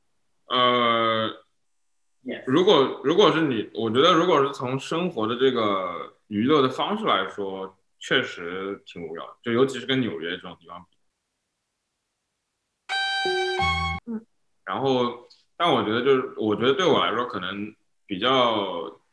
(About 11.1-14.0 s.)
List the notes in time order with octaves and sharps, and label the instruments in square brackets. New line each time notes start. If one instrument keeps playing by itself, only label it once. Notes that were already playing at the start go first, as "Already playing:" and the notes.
[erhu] G5
[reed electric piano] F#4
[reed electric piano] E2 G5 [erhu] C#6